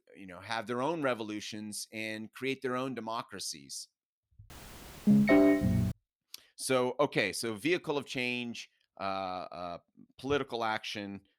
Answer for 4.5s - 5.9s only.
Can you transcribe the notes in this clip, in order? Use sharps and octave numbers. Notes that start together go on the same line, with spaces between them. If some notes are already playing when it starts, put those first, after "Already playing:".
C#3 G#3
D4 G4 C5 E5 A#6 C#7
B1 F#2 A#2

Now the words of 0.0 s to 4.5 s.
you know have their own revolutions and create their own democracies.